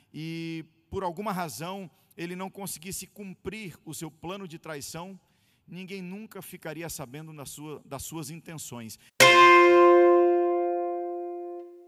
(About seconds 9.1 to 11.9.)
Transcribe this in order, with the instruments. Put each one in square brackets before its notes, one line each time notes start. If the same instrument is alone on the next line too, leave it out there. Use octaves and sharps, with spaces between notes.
[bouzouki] F4 C5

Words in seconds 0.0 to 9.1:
e por alguma razão ele não conseguisse cumprir o seu plano de traição, ninguém nunca ficaria sabendo das, sua, das suas intenções.